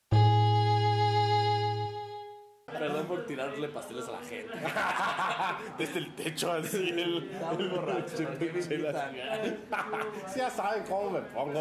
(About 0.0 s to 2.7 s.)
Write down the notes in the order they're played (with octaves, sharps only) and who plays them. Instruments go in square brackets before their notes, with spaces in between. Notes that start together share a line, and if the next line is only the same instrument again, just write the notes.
[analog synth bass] A2 [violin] G#4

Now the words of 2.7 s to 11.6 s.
por, perdón por tirarle pasteles a la gente. Desde el techo así. El, muy borracho. Sí, ya saben cómo me pongo.